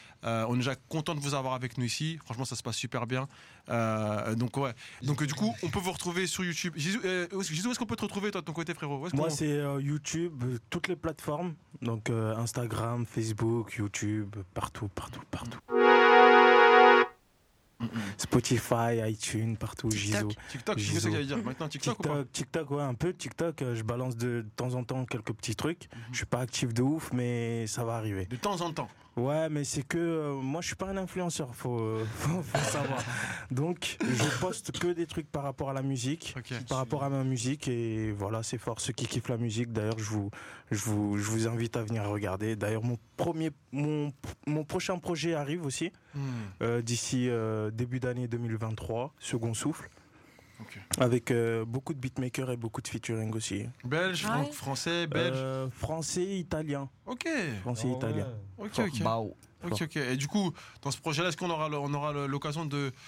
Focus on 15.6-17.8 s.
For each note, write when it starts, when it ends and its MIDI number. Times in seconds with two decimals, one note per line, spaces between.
15.71 17.01 59
15.71 17.01 66
15.71 17.01 68
15.71 17.01 70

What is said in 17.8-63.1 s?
Mm, mm, mm. Spotify, iTunes, partout, Gizo. TikTok, c'est ce Gizo. que j'allais dire. Maintenant, TikTok, ou pas TikTok, TikTok, ouais, un peu. TikTok, euh, je balance de, de temps en temps quelques petits trucs. Mhm. Je suis pas actif de ouf, mais ça va arriver. De temps en temps. Ouais, mais c'est que euh, moi, je suis pas un influenceur, faut, euh, faut, faut savoir. Donc, je poste que des trucs par rapport à la musique, par rapport à ma musique, et voilà, c'est fort. Ceux qui kiffent la musique, d'ailleurs, je vous, je vous, je vous invite à venir regarder. D'ailleurs, mon premier, mon, mon prochain projet arrive aussi Hmm, euh, d'ici début d'année 2023, Second Souffle, avec euh, beaucoup de beatmakers et beaucoup de featuring aussi. Belge, Ah fran- ouais français, belge. Euh, français, italien. Ok. Français, italien. Ok, ok. Ok, ok. Et du coup, dans ce projet-là, est-ce qu'on aura, on aura l'occasion de,